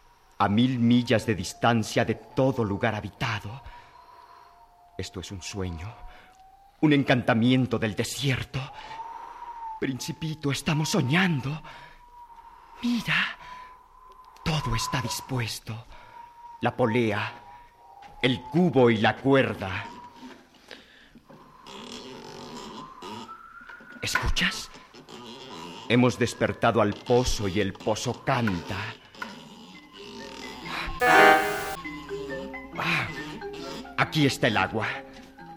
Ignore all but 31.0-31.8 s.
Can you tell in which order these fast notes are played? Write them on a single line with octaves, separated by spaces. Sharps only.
B3 E3 D#3 G4 G#3